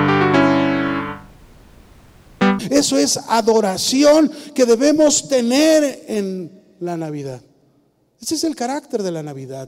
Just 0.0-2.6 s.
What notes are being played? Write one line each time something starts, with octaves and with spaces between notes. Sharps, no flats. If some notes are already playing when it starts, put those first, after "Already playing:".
Already playing: G2 D3
G4
F#4
C#4 E4
G3 B3